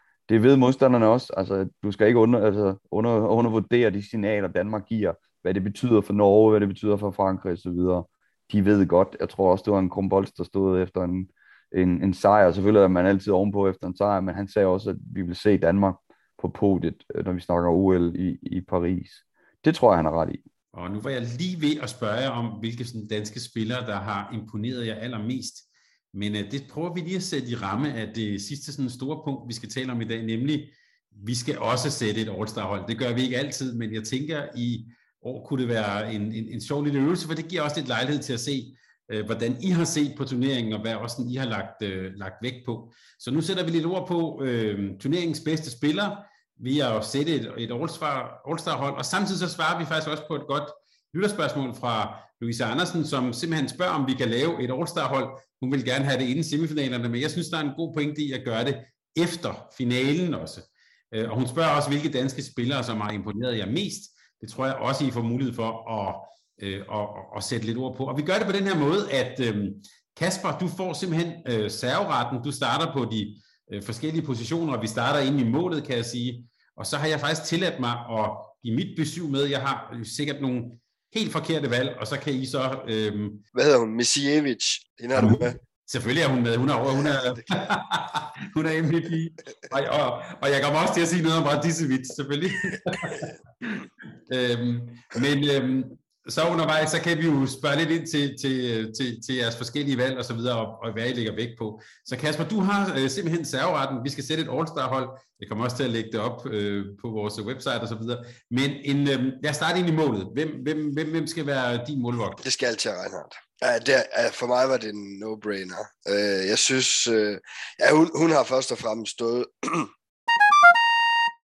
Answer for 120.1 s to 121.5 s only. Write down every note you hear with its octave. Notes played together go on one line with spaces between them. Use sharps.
A#5
G#5
D6
F5
A#5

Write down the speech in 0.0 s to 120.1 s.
det ved modstanderne også. Altså, du skal ikke under, altså, under, undervurdere de signaler, Danmark giver, hvad det betyder for Norge, hvad det betyder for Frankrig osv. De ved godt. Jeg tror også, det var en Krumbolds, der stod efter en, en, en sejr. Selvfølgelig er man altid ovenpå efter en sejr, men han sagde også, at vi vil se Danmark på podiet, øh, når vi snakker OL i, i Paris. Det tror jeg, han har ret i. Og nu var jeg lige ved at spørge jer om, hvilke sådan danske spillere, der har imponeret jer allermest. Men uh, det prøver vi lige at sætte i ramme af det sidste sådan store punkt, vi skal tale om i dag, nemlig, vi skal også sætte et All-Star-hold. Det gør vi ikke altid, men jeg tænker, i år kunne det være en, en, en sjov lille øvelse, for det giver også lidt lejlighed til at se, uh, hvordan I har set på turneringen, og hvad også I har lagt, uh, lagt vægt på. Så nu sætter vi lidt ord på uh, turneringens bedste spiller, ved at sætte et, et All-Star-hold, og samtidig så svarer vi faktisk også på et godt lytterspørgsmål fra Louise Andersen, som simpelthen spørger, om vi kan lave et All-Star-hold. Hun vil gerne have det inden semifinalerne, men jeg synes, der er en god pointe i at gøre det efter finalen også. Øh, og hun spørger også, hvilke danske spillere, som har imponeret jer mest. Det tror jeg også, I får mulighed for at, at, at, at sætte lidt ord på. Og vi gør det på den her måde, at øh, Kasper, du får simpelthen serveretten. Du starter på de øh, forskellige positioner, og vi starter ind i målet, kan jeg sige. Og så har jeg faktisk tilladt mig at give mit besøg med. Jeg har sikkert nogle helt forkerte valg, og så kan I så... Øhm... Hvad hedder hun? Misijevic. Hende har du med. Selvfølgelig er hun med. Hun er, hun er, hun er MVP. Og, og, og jeg kommer også til at sige noget om Radicevic, selvfølgelig. øhm, men øhm, så undervejs, så kan vi jo spørge lidt ind til, til, til, til jeres forskellige valg og så videre, og, og hvad I lægger vægt på. Så Kasper, du har øh, simpelthen serveretten. Vi skal sætte et All-Star-hold. Jeg kommer også til at lægge det op øh, på vores website og så videre. Men en, øh, lad os starte ind i målet. Hvem, hvem, hvem, hvem skal være din målvogt? Det skal altid Reinhardt. Ja, det er, for mig var det en no-brainer. Øh, jeg synes, øh, ja, hun, hun har først og fremmest stået